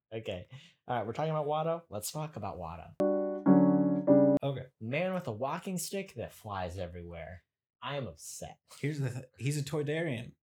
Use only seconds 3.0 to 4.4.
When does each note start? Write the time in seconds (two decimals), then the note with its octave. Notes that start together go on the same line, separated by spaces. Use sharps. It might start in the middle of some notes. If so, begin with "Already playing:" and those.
Already playing: G3 D4 F#4
3.46 D3 F#3 C#4
4.07 C#3 G3 D4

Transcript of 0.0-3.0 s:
Okay. All right. We're talking about Watto. Let's talk about Watto.